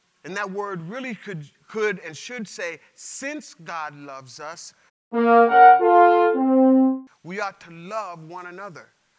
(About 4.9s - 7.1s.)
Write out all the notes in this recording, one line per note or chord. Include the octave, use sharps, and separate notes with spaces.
A#3
C#3 A#4 F#5
F4 A4
C4